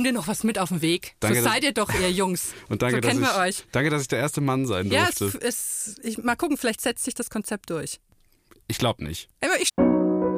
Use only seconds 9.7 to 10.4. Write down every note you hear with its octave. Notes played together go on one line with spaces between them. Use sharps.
F#3 B3 D#4 C#5
B4